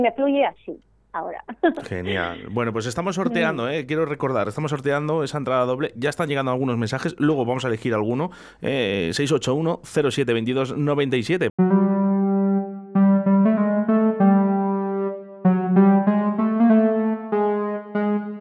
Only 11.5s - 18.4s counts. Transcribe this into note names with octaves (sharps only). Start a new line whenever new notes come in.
F#3
G3
G3
G3
A3
G#3
A3
G3
F#3
G3
G#3
A3
A#3
A3
G#3
G#3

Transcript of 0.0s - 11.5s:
me fluye así. Ahora. Genial. Bueno, pues estamos sorteando, ¿eh? quiero recordar, estamos sorteando esa entrada doble. Ya están llegando algunos mensajes, luego vamos a elegir alguno. Eh, 681-0722-97